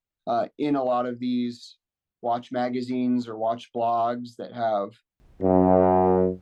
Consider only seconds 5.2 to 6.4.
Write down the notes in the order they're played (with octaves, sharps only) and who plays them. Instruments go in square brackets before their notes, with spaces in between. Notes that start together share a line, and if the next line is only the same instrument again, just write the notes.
[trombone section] F#2